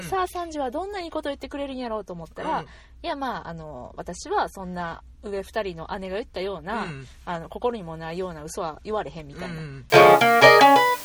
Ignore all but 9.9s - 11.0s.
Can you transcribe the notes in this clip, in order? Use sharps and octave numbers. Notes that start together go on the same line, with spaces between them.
D3 F3 G#3 C#4
A#3
G#4 A#4 D5 D#5
C#4
B4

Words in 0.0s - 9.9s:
さあ三女はどんないいこと言ってくれるんやろうと思ったら、うん。い やまああの私はそんな上2人の姉が言ったような、うん。あの心にもないような嘘は言われへんみたいなうん。